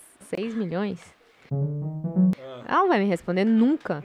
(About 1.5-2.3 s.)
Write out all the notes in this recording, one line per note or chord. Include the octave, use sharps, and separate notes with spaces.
C#3
D3
D#3
E3
F#3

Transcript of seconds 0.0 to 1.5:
6 milhões.